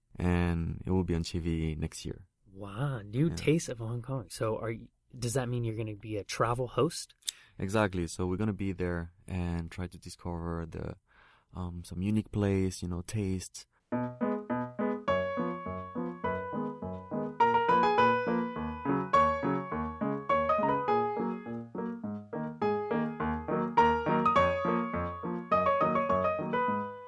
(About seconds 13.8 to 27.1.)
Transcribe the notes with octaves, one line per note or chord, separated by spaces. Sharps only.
B2
G#3 B3
B2
G#3 B3
F#2 C#5 C#6
F3 B3
F#2
F3 B3
F#2 B4 B5
D#3 G#3 B3
F#2
D#3 G#3 B3
A#2 A#4 A#5
A#4 A#5
F3 A#3 B4 B5
G#4 G#5
A#2 B4 B5
F3 A#3
D#2
C#3 F#3
D#2 C#5 C#6
C#3 F#3
D#2
C#3 G#3
D#2 C#5 C#6
D#5 D#6
C#3 G#3 A#5
B4 B5
A#2 G#4 G#5
F#3 A#3
A#2
F#3 A#3
G#2
D#3 A#3
G#2 G#4 G#5
D#3 A#3
D#2
D#3 F#3 A#3
D#2 A#4 A#5
D#3 F#3 A#3
D#6
F2 C#5 C#6
F3 A#3
F2
F3 A#3
F#2 D#5 D#6
C#5 C#6
D#3 F#3 A#3 D#5 D#6
C#5 C#6
F#2 C#5 C#6
D#5 D#6
D#3 F#3 A#3
B4 B5
G#2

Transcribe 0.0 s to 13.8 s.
and it will be on TV next year. Wow, new Yeah. taste of Hong Kong. So are you, does that mean you're going to be a travel host? Exactly. So we're gonna be there and try to discover the um, some unique place, you know, taste,